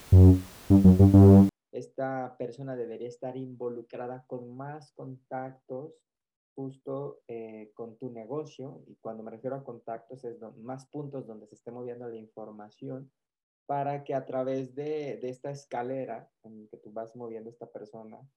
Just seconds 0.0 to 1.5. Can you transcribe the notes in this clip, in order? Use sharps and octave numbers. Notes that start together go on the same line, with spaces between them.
F#2
G2
F#2
G2
G2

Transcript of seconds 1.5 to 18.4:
esta persona debería estar involucrada con más contactos justo eh, con tu negocio, y cuando me refiero a contactos es más puntos donde se esté moviendo la información, para que a través de, de esta escalera en que tú vas moviendo esta persona